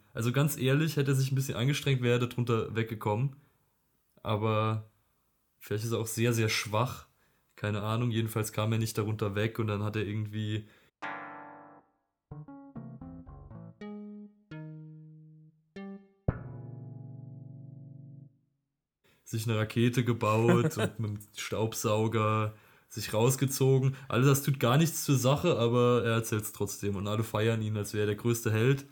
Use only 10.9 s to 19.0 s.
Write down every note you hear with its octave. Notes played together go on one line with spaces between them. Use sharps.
G2 D3 E3 A#3 C#4 D4
D3 D#3
C#4
C3 E3 A3 A#3
G1 E2 E3 C4
F#1 C#2
A2 E3
G#3
D#3
G3
A#2 C#3 E3 B3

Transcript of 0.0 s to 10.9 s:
Also ganz ehrlich, hätte er sich ein bisschen angestrengt, wäre er darunter weggekommen. Aber vielleicht ist er auch sehr, sehr schwach. Keine Ahnung, jedenfalls kam er nicht darunter weg und dann hat er irgendwie